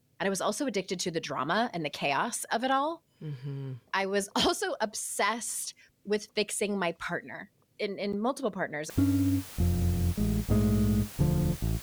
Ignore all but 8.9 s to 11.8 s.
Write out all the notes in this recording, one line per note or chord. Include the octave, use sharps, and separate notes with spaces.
G2 C#4 D4
E1 F2
A1 G#3
A#1 G#2 G#3 A3
E1 D2 D3 F3
A1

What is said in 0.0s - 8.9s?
And I was also addicted to the drama and the chaos of it all. Mm-hmm. I was also obsessed with fixing my partner in, in multiple partners.